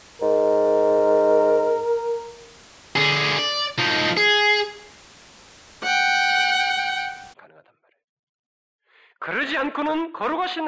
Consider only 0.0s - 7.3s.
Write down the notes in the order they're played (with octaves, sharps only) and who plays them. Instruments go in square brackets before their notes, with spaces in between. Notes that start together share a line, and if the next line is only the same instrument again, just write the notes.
[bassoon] G#2 [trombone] A#4
[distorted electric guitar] D3 G#4
D5
F3 D#4
G#4
[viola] F#5 G5